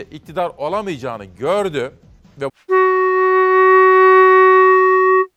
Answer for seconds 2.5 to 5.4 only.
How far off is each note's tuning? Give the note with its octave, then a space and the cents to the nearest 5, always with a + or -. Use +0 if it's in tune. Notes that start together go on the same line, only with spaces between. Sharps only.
F#4 +20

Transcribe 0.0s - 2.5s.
iktidar olamayacağını gördü ve